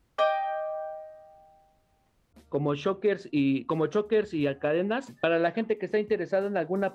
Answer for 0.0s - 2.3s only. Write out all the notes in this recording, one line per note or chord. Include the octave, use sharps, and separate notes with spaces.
D#5 G5 D6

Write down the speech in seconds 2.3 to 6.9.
como shockers y como chokers y cadenas para la gente que está interesada en alguna